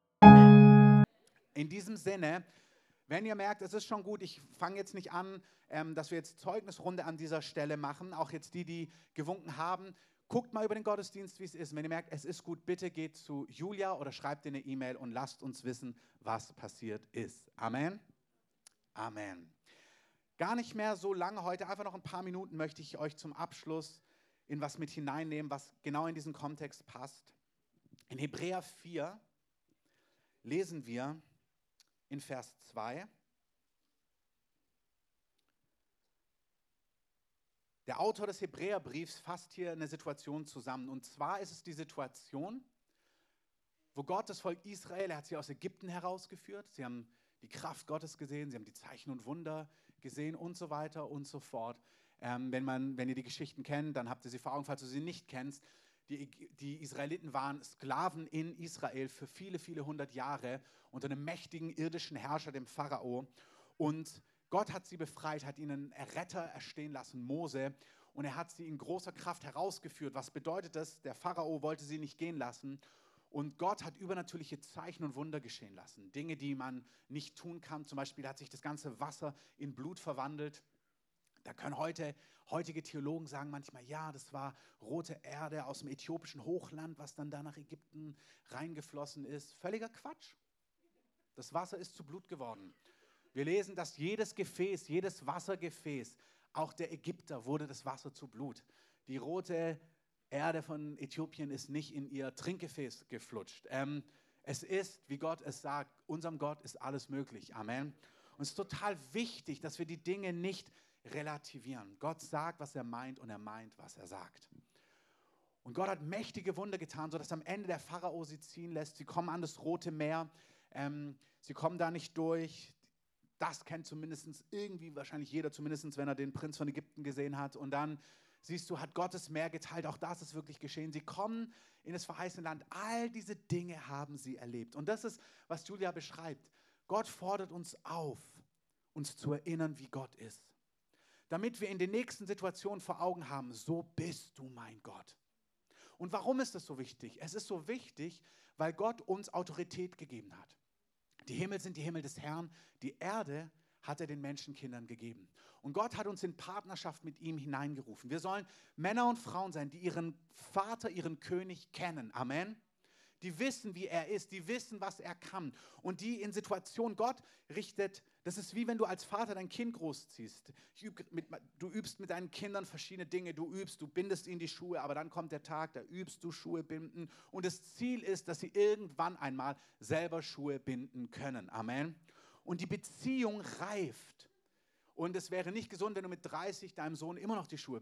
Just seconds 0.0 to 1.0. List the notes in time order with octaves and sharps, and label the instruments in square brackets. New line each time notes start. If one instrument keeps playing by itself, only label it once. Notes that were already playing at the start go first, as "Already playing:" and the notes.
[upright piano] C#3 G#3 G#5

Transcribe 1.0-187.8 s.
In diesem Sinne, wenn ihr merkt, es ist schon gut, ich fange jetzt nicht an, ähm, dass wir jetzt Zeugnisrunde an dieser Stelle machen, auch jetzt die, die gewunken haben, guckt mal über den Gottesdienst, wie es ist. Wenn ihr merkt, es ist gut, bitte geht zu Julia oder schreibt ihr eine E-Mail und lasst uns wissen, was passiert ist. Amen. Amen. Gar nicht mehr so lange heute, einfach noch ein paar Minuten möchte ich euch zum Abschluss in was mit hineinnehmen, was genau in diesen Kontext passt. In Hebräer 4 lesen wir in Vers 2. Der Autor des Hebräerbriefs fasst hier eine Situation zusammen. Und zwar ist es die Situation, wo Gott das Volk Israel, er hat sie aus Ägypten herausgeführt. Sie haben die Kraft Gottes gesehen, sie haben die Zeichen und Wunder gesehen und so weiter und so fort. Ähm, wenn, man, wenn ihr die Geschichten kennt, dann habt ihr sie vor Augen, falls du sie nicht kennst. Die, die Israeliten waren Sklaven in Israel für viele, viele hundert Jahre unter einem mächtigen irdischen Herrscher, dem Pharao. Und Gott hat sie befreit, hat ihnen Erretter erstehen lassen, Mose. Und er hat sie in großer Kraft herausgeführt. Was bedeutet das? Der Pharao wollte sie nicht gehen lassen. Und Gott hat übernatürliche Zeichen und Wunder geschehen lassen. Dinge, die man nicht tun kann. Zum Beispiel hat sich das ganze Wasser in Blut verwandelt. Da können heute, heutige Theologen sagen manchmal, ja, das war rote Erde aus dem äthiopischen Hochland, was dann da nach Ägypten reingeflossen ist. Völliger Quatsch. Das Wasser ist zu Blut geworden. Wir lesen, dass jedes Gefäß, jedes Wassergefäß, auch der Ägypter wurde das Wasser zu Blut. Die rote Erde von Äthiopien ist nicht in ihr Trinkgefäß geflutscht. Ähm, es ist, wie Gott es sagt, unserem Gott ist alles möglich. Amen. Und es ist total wichtig, dass wir die Dinge nicht relativieren. Gott sagt, was er meint und er meint, was er sagt. Und Gott hat mächtige Wunder getan, sodass am Ende der Pharao sie ziehen lässt. Sie kommen an das Rote Meer. Ähm, sie kommen da nicht durch. das kennt zumindest irgendwie wahrscheinlich jeder, zumindest wenn er den Prinz von Ägypten gesehen hat. Und dann siehst du, hat Gottes Meer geteilt. Auch das ist wirklich geschehen. Sie kommen in das verheißene Land. All diese Dinge haben sie erlebt. Und das ist, was Julia beschreibt. Gott fordert uns auf, uns zu erinnern, wie Gott ist. Damit wir in den nächsten Situationen vor Augen haben, so bist du mein Gott. Und warum ist das so wichtig? Es ist so wichtig, weil Gott uns Autorität gegeben hat. Die Himmel sind die Himmel des Herrn, die Erde hat er den Menschenkindern gegeben. Und Gott hat uns in Partnerschaft mit ihm hineingerufen. Wir sollen Männer und Frauen sein, die ihren Vater, ihren König kennen. Amen. Die wissen, wie er ist, die wissen, was er kann. Und die in Situationen, Gott richtet, das ist wie wenn du als Vater dein Kind großziehst. Mit, du übst mit deinen Kindern verschiedene Dinge, du übst, du bindest ihnen die Schuhe, aber dann kommt der Tag, da übst du Schuhe binden. Und das Ziel ist, dass sie irgendwann einmal selber Schuhe binden können. Amen und die Beziehung reift. Und es wäre nicht gesund, wenn du mit 30 deinem Sohn immer noch die Schuhe